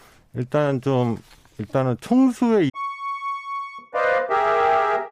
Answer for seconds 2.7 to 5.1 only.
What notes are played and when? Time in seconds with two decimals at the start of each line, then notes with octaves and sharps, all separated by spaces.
2.75 C#6
3.94 B4 C5 D5 D#5 F5
4.30 G4 G#4 A#4 E5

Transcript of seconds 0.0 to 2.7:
일단 좀 일단은 총수의